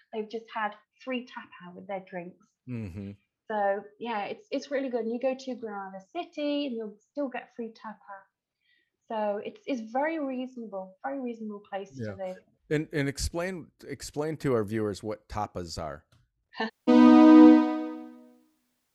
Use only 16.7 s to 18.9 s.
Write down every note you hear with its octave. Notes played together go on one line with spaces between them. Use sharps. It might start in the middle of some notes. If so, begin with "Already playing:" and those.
B3 D#4